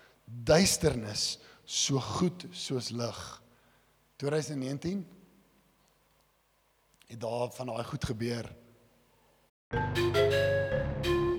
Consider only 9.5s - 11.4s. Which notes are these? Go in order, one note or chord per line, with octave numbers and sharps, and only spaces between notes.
G1 B2 A#4 A5
F4
G#4 C5 E5
C#5
D1 C#2 C5
F4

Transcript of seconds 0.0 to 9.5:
Duisternis so goed soos lig. 2019 het daar van daai goed gebeur